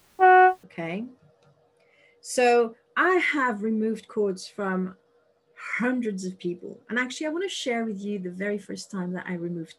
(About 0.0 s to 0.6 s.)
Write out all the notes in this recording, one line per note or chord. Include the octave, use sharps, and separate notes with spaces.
F#4